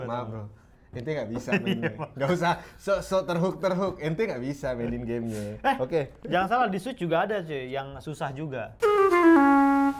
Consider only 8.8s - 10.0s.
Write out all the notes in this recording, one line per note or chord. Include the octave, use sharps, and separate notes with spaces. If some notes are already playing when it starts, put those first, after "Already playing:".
A#4
G#4
G4
F4
E4
C#4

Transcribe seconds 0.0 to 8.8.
maaf bro. Ente nggak bisa mainnya. Nggak usah so, so terhook terhook. Ente nggak bisa mainin gamenya. Eh, Oke. Jangan salah di Switch juga ada cuy yang susah juga.